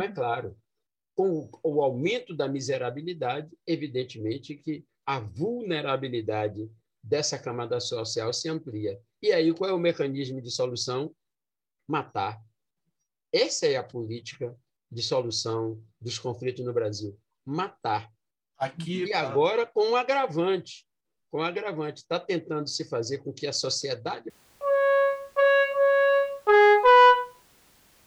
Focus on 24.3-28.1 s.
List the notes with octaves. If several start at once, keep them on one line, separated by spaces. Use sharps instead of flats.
C#5
C#5
C#5
G#4
B4